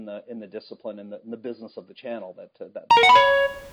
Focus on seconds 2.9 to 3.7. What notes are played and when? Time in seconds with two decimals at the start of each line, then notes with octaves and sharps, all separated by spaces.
2.91 A#5
2.97 A#4
3.03 F#5
3.09 B5
3.15 C#5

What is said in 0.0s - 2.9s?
the in the discipline and the, in the business of the channel that uh, that,